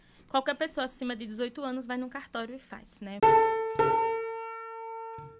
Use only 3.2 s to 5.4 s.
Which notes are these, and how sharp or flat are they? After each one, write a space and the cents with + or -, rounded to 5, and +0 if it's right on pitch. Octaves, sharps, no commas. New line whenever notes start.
A4 +20
A4 +45